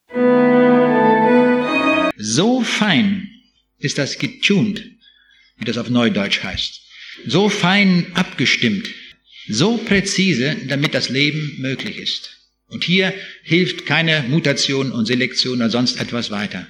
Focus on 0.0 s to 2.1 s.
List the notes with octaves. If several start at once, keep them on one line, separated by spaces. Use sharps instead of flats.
D#3 A3 B3 E4 B4
A3 A4
B3 B4
F#3 C#4 D#4 E4 D#5